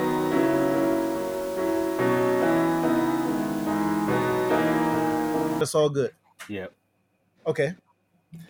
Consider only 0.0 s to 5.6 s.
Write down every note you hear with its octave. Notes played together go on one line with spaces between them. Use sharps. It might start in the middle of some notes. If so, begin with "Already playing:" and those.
Already playing: D#3 F#3 B3
C#3 F#3 C#4 E4
F#3 A#3 E4
F#3 C#4 E4
F#3 C#4 E4
B2 F#3 C#4
E3 B3 E4
C#3 E3 B3 D#4
D#3 G#3 B3 E4
E3 G#3 D#4
B2 F#3 B3
E3 A#3 D#4
A#2 A#3 D#4
C#3 E3 A#3 D#4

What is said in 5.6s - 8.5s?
It's all good. Yep. Okay.